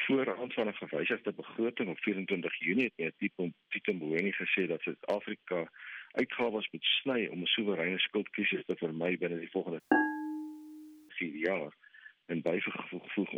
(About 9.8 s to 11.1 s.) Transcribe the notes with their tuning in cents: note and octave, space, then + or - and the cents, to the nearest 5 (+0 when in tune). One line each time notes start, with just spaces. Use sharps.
D#4 -25